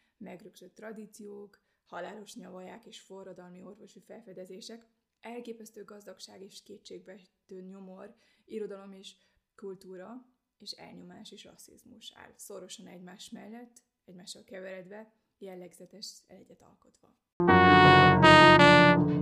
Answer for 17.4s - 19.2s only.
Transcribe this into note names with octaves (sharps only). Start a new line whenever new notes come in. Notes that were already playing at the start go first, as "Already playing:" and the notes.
Already playing: F3
F#2 F#4
D3
F#1
F#1
F2 D#4
F3
F1 D4
F1
D3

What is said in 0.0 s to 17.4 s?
megrögzött tradíciók, halálos nyavaják és forradalmi orvosi felfedezések, elképesztő gazdagság és kétségbeestő nyomor, irodalom és kultúra, és elnyomás és rasszizmus áll szorosan egymás mellett, egymással keveredve, jellegzetes egyet alkotva.